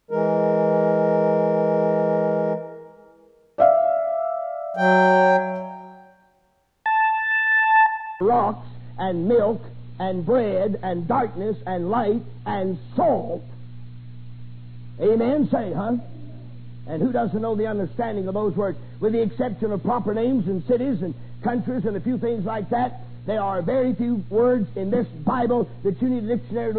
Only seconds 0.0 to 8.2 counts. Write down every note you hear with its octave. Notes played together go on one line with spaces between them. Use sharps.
E3 G#3 A#4
D5 E5 F5
F#3 G5
A5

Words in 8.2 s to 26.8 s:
rocks and milk and bread and darkness and light and salt. Amen? Say, huh? And who doesn't know the understanding of those words? With the exception of proper names and cities and countries and a few things like that, there are very few words in this Bible that you need a dictionary to